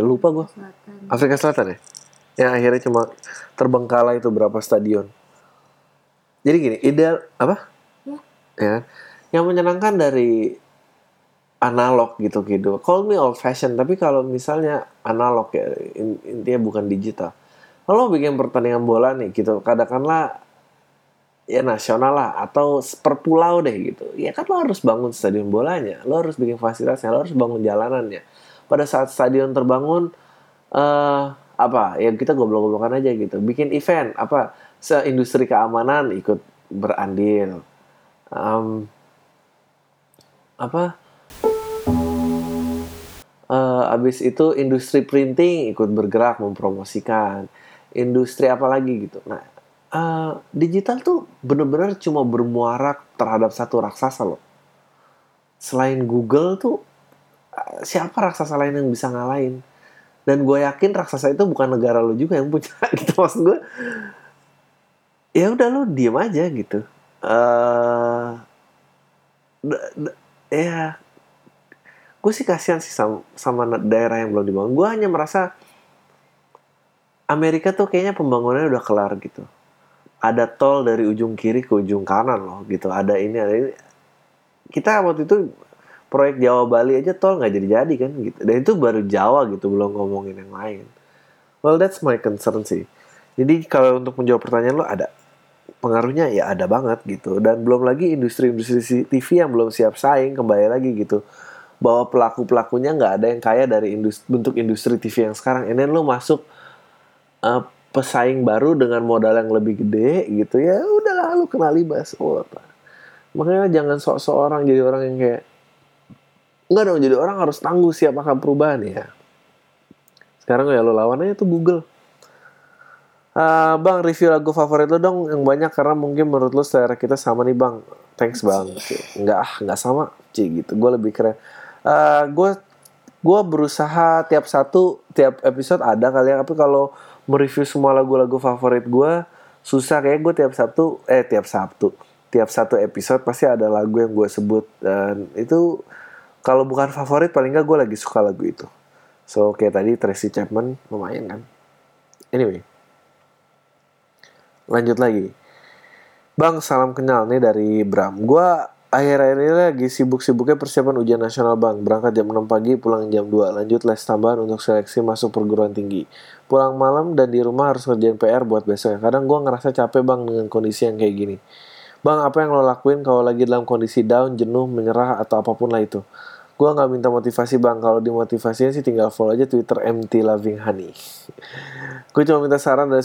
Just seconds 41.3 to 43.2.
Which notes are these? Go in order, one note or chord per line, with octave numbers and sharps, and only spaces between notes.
A4
E2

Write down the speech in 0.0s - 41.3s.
Lupa gue Afrika Selatan ya? Yang akhirnya cuma terbengkalai itu berapa stadion. Jadi gini ideal apa? Ya. Yang menyenangkan dari analog gitu gitu. Call me old fashion, tapi kalau misalnya analog ya in- intinya bukan digital. Kalau bikin pertandingan bola nih gitu, katakanlah ya nasional lah atau per pulau deh gitu. Ya kan lo harus bangun stadion bolanya, lo harus bikin fasilitasnya, lo harus bangun jalanannya. Pada saat stadion terbangun eh apa? Ya kita goblok-goblokan aja gitu. Bikin event apa? Seindustri keamanan ikut berandil. Em, apa?